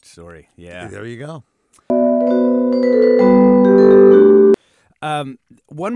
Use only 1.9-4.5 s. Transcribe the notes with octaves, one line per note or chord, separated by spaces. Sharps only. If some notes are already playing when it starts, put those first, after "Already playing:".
Already playing: B3 F#4 D5 E5
B4
B3 F#4 C5
C5
B4
A4
B4
G3 B3 F#4 B4
G4
A4
G4
A3 D4 F#4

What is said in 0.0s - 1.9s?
story. Yeah. There you go.